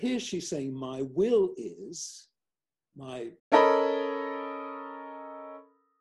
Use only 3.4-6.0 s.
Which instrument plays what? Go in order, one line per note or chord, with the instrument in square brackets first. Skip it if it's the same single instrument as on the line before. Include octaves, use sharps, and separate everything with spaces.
[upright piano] C#4 A4 A#4 D#5 A#5 B5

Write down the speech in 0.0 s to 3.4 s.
here she's saying, My will is my